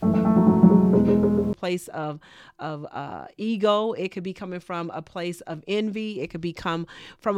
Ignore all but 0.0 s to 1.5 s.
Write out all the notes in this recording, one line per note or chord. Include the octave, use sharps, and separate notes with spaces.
F#2 E3 A3
A3
A3
F#3
F#2 E3 F#3
F#3
G#3
E2 B2 G#3
G#3
G#3
G#3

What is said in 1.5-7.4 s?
place of of uh, ego. It could be coming from a place of envy. It could become from